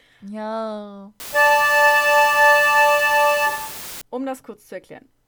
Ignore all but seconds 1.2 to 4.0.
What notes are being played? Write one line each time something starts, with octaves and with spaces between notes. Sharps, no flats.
D5 A5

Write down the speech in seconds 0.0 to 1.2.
Ja. ja.